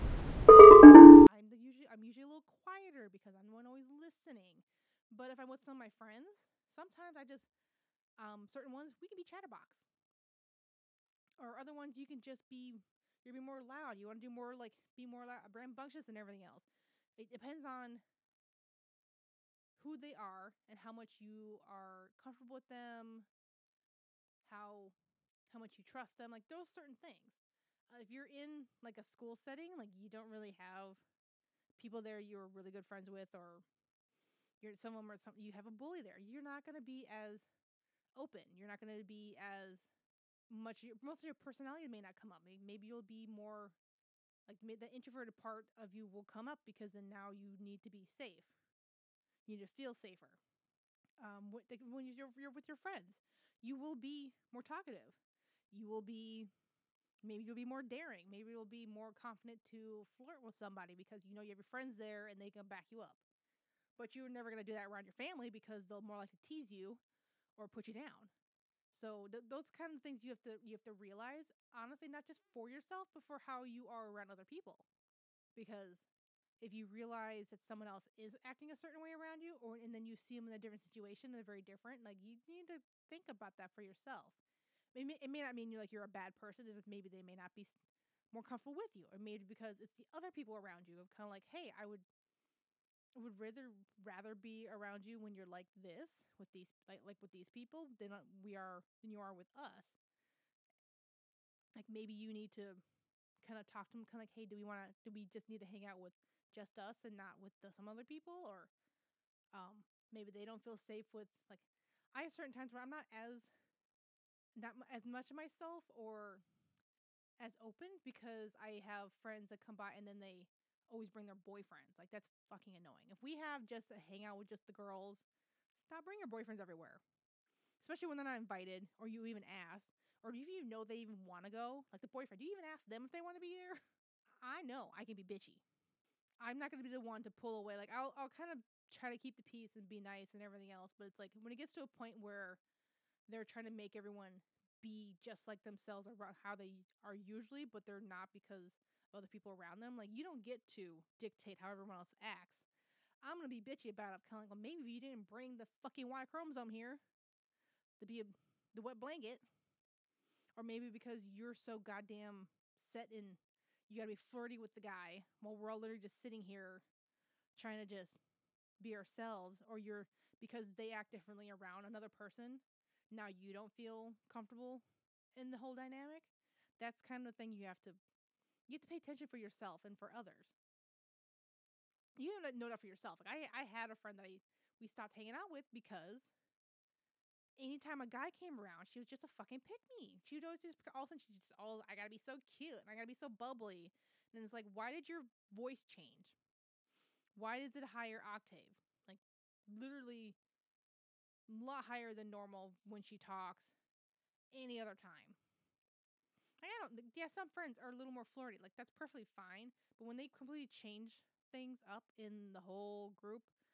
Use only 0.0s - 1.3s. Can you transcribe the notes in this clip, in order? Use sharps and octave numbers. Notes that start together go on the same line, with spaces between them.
A4
G#4
F#4
D4
E4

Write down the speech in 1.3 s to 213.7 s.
I'm the usually I'm usually a little quieter because I'm the one always listening. But if I'm with some of my friends, sometimes I just um certain ones we can be chatterbox. Or other ones you can just be you're be more loud. You want to do more like be more loud, rambunctious and everything else. It depends on who they are and how much you are comfortable with them, how how much you trust them, like those certain things. Uh, if you're in like a school setting, like you don't really have people there you're really good friends with, or you're some of them are some you have a bully there. You're not going to be as open. You're not going to be as much. Most of your personality may not come up. Maybe, maybe you'll be more like the introverted part of you will come up because then now you need to be safe. You need to feel safer. Um, when you're with your friends, you will be more talkative. You will be maybe you'll be more daring. Maybe you'll be more confident to flirt with somebody because you know you have your friends there and they can back you up. But you're never going to do that around your family because they'll more likely tease you or put you down. So th- those kind of things you have to you have to realize honestly not just for yourself but for how you are around other people. Because if you realize that someone else is acting a certain way around you or and then you see them in a different situation and they're very different, like you need to think about that for yourself. It may, it may not mean you're like you're a bad person. It's maybe they may not be more comfortable with you, or maybe because it's the other people around you of kind of like, hey, I would would rather rather be around you when you're like this with these like like with these people than we are than you are with us. Like maybe you need to kind of talk to them, kind of like, hey, do we want to? Do we just need to hang out with just us and not with the, some other people, or um, maybe they don't feel safe with like I have certain times where I'm not as not as much of myself or as open because I have friends that come by and then they always bring their boyfriends. Like that's fucking annoying. If we have just a hangout with just the girls, stop bringing your boyfriends everywhere. Especially when they're not invited or you even ask or do you even know they even want to go? Like the boyfriend, do you even ask them if they want to be there? I know I can be bitchy. I'm not going to be the one to pull away. Like I'll I'll kind of try to keep the peace and be nice and everything else, but it's like when it gets to a point where they're trying to make everyone be just like themselves around how they are usually, but they're not because other people around them. Like you don't get to dictate how everyone else acts. I'm gonna be bitchy about it. Kind of like, well, maybe you didn't bring the fucking Y chromosome here to be a, the wet blanket, or maybe because you're so goddamn set in, you gotta be flirty with the guy while we're all literally just sitting here trying to just be ourselves, or you're because they act differently around another person now you don't feel comfortable in the whole dynamic, that's kind of the thing you have to you have to pay attention for yourself and for others. You have to know that for yourself. Like I I had a friend that I we stopped hanging out with because anytime a guy came around, she was just a fucking pick me. She would always just all of a sudden she just all I gotta be so cute and I gotta be so bubbly. And it's like, why did your voice change? Why is it a higher octave? Like literally a lot higher than normal when she talks any other time. I don't, yeah, some friends are a little more flirty. Like, that's perfectly fine. But when they completely change things up in the whole group